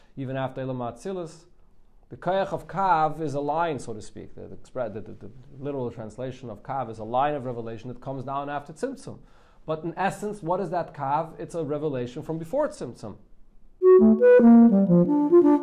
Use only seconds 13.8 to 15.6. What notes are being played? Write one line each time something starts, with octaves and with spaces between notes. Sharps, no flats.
F#4
A3
B4
A#3
G3
F3
D4
F4
D4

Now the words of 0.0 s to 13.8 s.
even after Elam Atzilus, the Kayach of Kav is a line, so to speak. The, the, the, the, literal translation of Kav is a line of revelation that comes down after Tzimtzum. But in essence, what is that Kav? It's a revelation from before Tzimtzum.